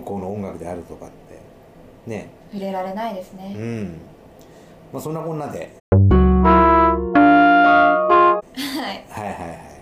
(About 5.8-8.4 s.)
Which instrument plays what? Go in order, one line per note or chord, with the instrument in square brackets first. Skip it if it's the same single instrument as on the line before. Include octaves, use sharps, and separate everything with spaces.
[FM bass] G2
[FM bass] C#2 [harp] F#3 F#4
[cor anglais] E4 [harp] F4 A#4
[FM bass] D4 [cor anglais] F5
[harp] D#5 C#6 D#6
[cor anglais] F4 [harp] G#4